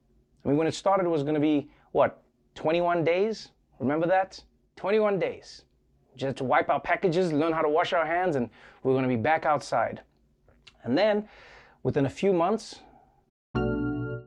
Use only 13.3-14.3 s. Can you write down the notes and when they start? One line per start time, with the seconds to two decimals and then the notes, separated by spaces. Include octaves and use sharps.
13.54 A#1 B2 A3 D4 F#4 F6